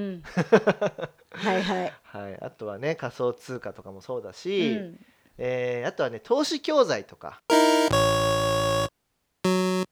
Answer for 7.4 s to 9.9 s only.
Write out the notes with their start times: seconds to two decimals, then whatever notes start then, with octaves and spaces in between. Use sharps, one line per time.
7.50 D#4 E4 A#4
7.90 A1 C#5
9.45 F#3